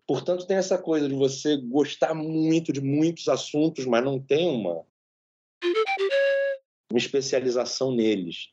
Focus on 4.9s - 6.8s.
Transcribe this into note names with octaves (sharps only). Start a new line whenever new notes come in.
F4
A4
G5
G4
C#5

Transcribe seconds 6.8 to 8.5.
uma especialização neles.